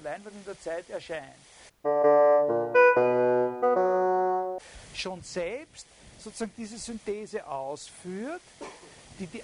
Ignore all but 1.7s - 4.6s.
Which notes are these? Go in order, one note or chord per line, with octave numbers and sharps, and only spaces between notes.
D3
D3
A#2
B4
B2
B3
F#3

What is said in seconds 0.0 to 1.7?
Leinwand in der Zeit erscheint.